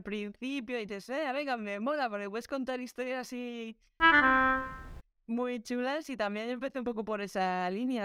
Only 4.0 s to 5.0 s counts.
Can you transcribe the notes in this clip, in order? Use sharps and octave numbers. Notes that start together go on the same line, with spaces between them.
E4
D4
C4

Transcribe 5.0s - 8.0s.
muy chulas. Y también empecé un poco por esa línea.